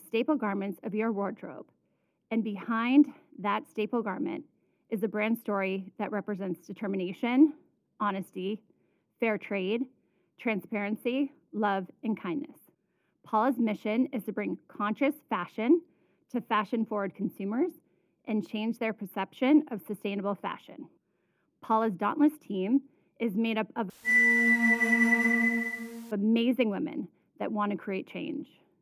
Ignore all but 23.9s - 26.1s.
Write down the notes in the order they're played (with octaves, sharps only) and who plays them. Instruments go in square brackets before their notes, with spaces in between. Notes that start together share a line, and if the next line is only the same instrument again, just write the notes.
[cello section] A#3 [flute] B6